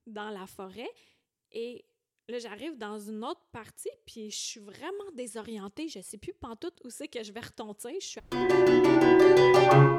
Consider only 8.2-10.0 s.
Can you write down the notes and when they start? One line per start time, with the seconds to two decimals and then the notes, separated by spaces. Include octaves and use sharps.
8.32 B3 F4
8.41 F#4
8.49 D4 F4 G4
8.66 B3 D#4
8.84 D4 E4 G4
9.01 B3 F#4
9.19 D4 G4
9.37 B3
9.54 D4 G4
9.71 C#3 F4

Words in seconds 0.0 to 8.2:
dans la forêt. Et là, j'arrive dans une autre partie, puis je suis vraiment désorientée. Je sais plus pantoute où c'est que je vais retentir. Je suis